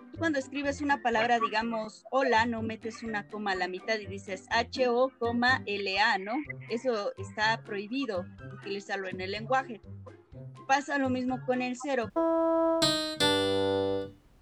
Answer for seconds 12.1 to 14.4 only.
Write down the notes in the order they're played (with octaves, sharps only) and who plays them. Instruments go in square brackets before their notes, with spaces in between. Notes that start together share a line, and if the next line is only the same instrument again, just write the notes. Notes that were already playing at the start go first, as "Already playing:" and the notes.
[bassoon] E4
[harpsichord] D#4
[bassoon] G2 [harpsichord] D4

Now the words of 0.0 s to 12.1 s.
Cuando escribes una palabra, digamos, hola, no metes una coma a la mitad y dices H-O, coma, L-A, ¿no? Eso está prohibido utilizarlo en el lenguaje. Pasa lo mismo con el cero.